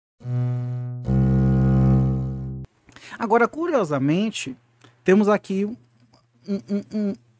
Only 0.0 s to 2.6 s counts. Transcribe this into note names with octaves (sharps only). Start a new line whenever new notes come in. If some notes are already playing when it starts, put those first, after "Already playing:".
B2
C2